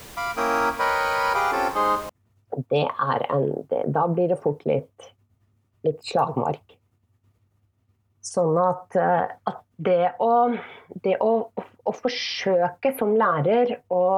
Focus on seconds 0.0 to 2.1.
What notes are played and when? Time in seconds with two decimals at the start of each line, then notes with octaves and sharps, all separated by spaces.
0.17 F5 B5 D6
0.37 A#3 C#4 E4 A#4 G5 D#6
0.79 A#4 B4 C#5 D#5 G5 B5
1.34 G4 G#4 B4 F5 G5 D6
1.52 C4 C#4 F4 G4 A4
1.75 G#3 D#4 G#4 C5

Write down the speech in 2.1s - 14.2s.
Det er en, det, da blir det fort litt, litt slagmark. Sånn at, eh, at det, å, det å, å, å, forsøke som lærer å,